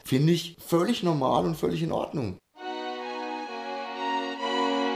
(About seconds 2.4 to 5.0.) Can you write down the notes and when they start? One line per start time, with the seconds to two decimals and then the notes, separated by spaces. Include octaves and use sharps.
2.58 B3 D#4 F#4 F#5
3.03 G#5
3.48 A#3 C#4 F#4
3.93 A#5
4.38 A#3 C#4 F#4 B5